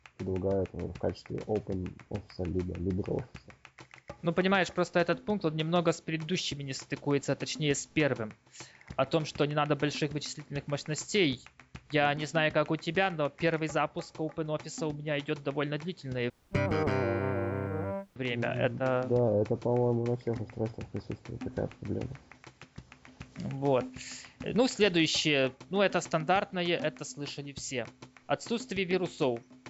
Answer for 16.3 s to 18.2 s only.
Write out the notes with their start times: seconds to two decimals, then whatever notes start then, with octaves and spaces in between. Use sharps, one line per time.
16.54 G2 C3 G3
16.70 G2 D#3
16.87 G2 C3
17.03 A#2
17.19 C3
17.35 A#2
17.51 C3
17.68 D#3
17.84 G3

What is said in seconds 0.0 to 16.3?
предлагают в качестве OpenOffice либо LibreOffice. Ну, понимаешь, просто этот пункт, он немного с предыдущими не стыкуется, а точнее с первым. О том, что не надо больших вычислительных мощностей. Я не знаю, как у тебя, но первый запуск OpenOffice у меня идет довольно длительное